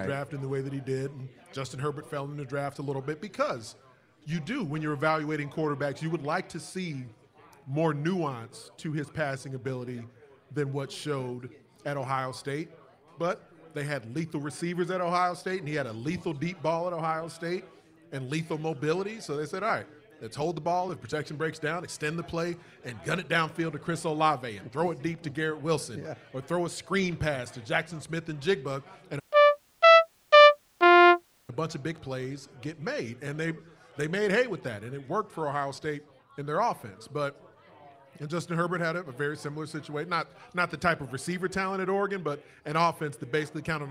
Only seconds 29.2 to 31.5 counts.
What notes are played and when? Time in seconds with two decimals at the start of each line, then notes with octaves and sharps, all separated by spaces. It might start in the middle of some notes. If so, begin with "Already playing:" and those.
29.34 D5
29.83 E5
30.33 D5
30.82 F4